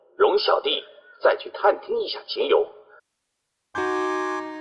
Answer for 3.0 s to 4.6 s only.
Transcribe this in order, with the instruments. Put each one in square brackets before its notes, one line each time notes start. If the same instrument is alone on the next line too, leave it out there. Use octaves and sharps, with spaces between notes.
[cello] D#4 [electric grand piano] F#4 G6 [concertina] G#5 C6 D6